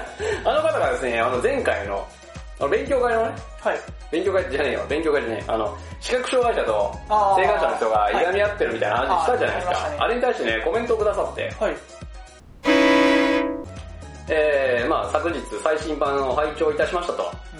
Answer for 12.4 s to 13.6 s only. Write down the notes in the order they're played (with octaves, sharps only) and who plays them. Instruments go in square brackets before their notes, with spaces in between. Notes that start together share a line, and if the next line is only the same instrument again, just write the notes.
[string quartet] C#4 D#4 E4 B4 C#5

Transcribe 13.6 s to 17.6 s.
えー、まあ昨日最新版を拝聴いたしましたと。